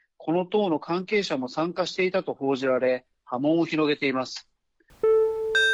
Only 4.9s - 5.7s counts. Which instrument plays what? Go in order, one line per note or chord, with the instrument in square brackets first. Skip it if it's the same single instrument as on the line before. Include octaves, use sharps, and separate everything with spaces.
[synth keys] A4
[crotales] G6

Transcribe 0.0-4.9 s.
この党の関係者も参加していたと報じられ、波紋を広げています。